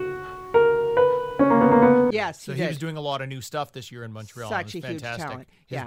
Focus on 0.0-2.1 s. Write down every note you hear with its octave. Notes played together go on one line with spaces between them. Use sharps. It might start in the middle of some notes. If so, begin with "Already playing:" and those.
Already playing: F#4
A#4
B4
C#4
A#3
B3
A#3
B3